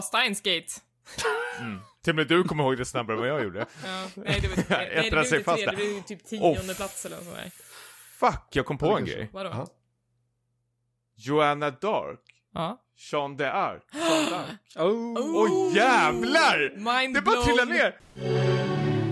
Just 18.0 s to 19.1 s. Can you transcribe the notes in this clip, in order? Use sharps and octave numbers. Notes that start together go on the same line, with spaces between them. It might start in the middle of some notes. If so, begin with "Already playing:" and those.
C3 G3 F#4 A4 C#5 G6
A2 D3 F#4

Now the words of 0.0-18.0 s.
Steins Gate. Till och med du kommer ihåg det snabbare än vad jag gjorde. Ja, nej, det var, nej, det Ettra blev inte tre, det blev ju typ tionde Oh. plats eller där. Fuck, jag kom på en grej. Vadå? Ja. Joanna Dark. Ja. Jean d'Arc. Jean d'Arc. Oh! Åh jävlar! Mind Det bara trillar ner!